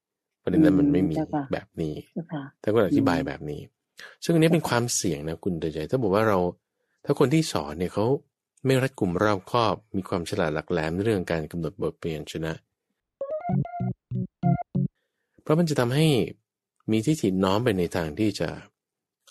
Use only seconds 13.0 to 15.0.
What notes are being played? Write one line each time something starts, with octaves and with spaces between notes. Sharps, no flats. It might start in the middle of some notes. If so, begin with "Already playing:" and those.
C#5
D#5
F5
C#3 F#3 F#5
F5
B2 F#3
B2 F#3
C#3 F3 F5
C#3 F#3